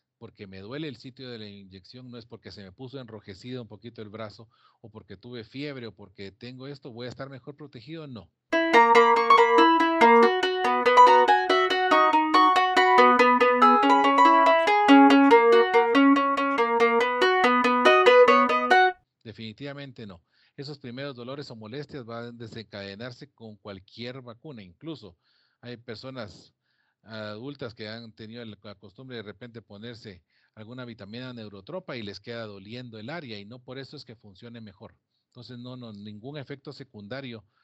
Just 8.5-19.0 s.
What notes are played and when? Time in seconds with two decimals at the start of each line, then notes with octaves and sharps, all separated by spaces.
8.53 E4
8.73 A#3 A#5
8.95 A#3 B5
9.16 A#3 C#6
9.30 C#6
9.38 A#3 B5
9.58 E4
9.80 E4
10.01 A#3
10.23 F#4
10.43 F#4
10.64 B3
10.86 B3
10.97 B5
11.07 F#4 A#5
11.28 F#4 G#5
11.50 F#4 E5
11.70 F#4 F#5
11.91 D#4 C#6
12.13 D#4
12.34 F#4 C#6
12.56 F#4
12.77 F#4 B5
12.98 B3
13.19 B3
13.41 B3
13.62 G#4 E6
13.83 C#4
13.90 B5
14.04 C#4
14.18 B5
14.25 E4
14.46 E4
14.67 G#4
14.88 C#4
15.10 C#4
15.31 A#3
15.52 F#4
15.74 A#3
15.95 C#4
16.16 C#4
16.37 C#4
16.58 A#3
16.80 A#3
17.00 B3
17.22 F#4
17.44 B3
17.64 B3
17.85 F#4 D#5
18.06 B3 B4
18.28 B3 C#5
18.49 B3 D#5
18.70 F#4 F#5